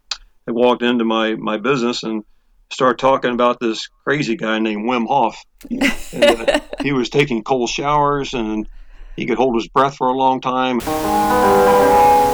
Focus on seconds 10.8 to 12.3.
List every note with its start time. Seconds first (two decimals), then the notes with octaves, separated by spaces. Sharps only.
10.87 D#3
11.04 G#3
11.30 B3
11.42 G3
11.66 G3
11.80 C#3